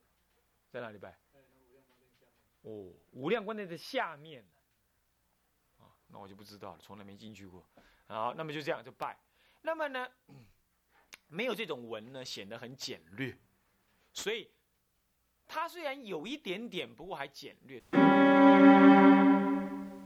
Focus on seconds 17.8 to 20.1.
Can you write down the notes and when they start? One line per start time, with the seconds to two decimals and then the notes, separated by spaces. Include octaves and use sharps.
17.93 G3 C#4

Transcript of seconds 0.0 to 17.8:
在哪里拜？哦，无量观殿的下面啊，那我就不知道了，从来没进去过。好，那么就这样就拜。那么呢，没有这种文呢，显得很简略。所以，它虽然有一点点，不过还简略。